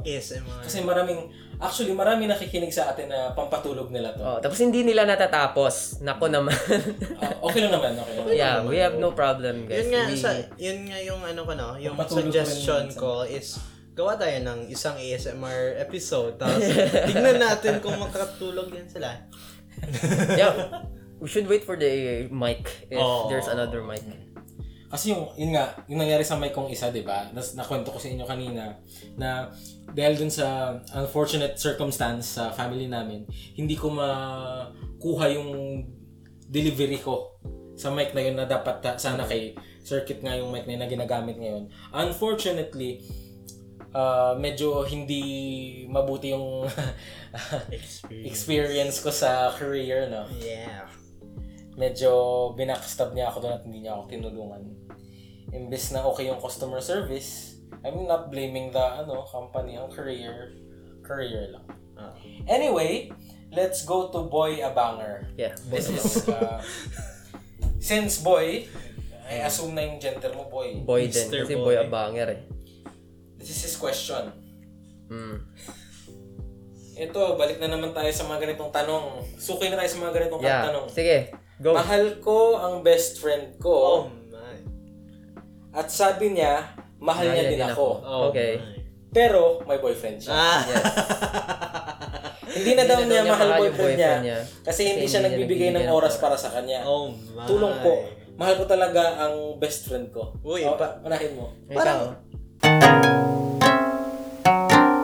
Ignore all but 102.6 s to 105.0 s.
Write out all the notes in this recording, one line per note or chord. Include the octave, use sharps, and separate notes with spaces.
D#3 F#5 A5
A#2 C#3 B3 G#4 A#4 A#5
G#5
C4 C#4 E5
F#3
C4 D4 A#4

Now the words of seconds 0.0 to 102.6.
ASMR. Kasi maraming, actually maraming nakikinig sa atin na pampatulog nila to. Oh, tapos hindi nila natatapos. Nako naman. Ah, okay lang naman, okay lang. yeah, we have no problem, guys. yun nga, We- sa, yun nga yung ano ko no, yung suggestion ko is gawa tayo ng isang ASMR episode tapos tignan natin kung makatulog din sila. yeah. We should wait for the mic if Oh. there's another mic. Kasi yung, yun nga, yung nangyari sa mic kong isa, di ba? Nas, nakwento ko sa inyo kanina na dahil dun sa unfortunate circumstance sa family namin, hindi ko makuha yung delivery ko sa mic na yun na dapat ta- sana kay circuit nga yung mic na yun na ginagamit ngayon. Unfortunately, ah, medyo hindi mabuti yung experience ko sa career, no? Yeah. Medyo binackstab niya ako doon at hindi niya ako tinulungan. Imbes na okay yung customer service, I'm not blaming the ano company, ang career, career lang. Ah. Anyway, let's go to Boy Abanger. Yeah. This is, uh, since Boy, I assume na yung gender mo, Boy. Boy din. Mr. Kasi Boy. boy abanger eh. This is his question. Mm. Ito, balik na naman tayo sa mga ganitong tanong. Suki na tayo sa mga ganitong Yeah. tanong. Sige. Go. Mahal ko ang best friend ko. Oh my. At sabi niya, mahal niya din ako. Oh Okay. my. Pero may boyfriend siya. Ah. Hindi na daw niya mahal boyfriend, boyfriend niya, niya. Kasi hindi siya nagbibigay ng oras para sa kanya. Oh my. Tulong po. Mahal ko talaga ang best friend ko. Uy, oh, pa- unahin mo. Ikaw.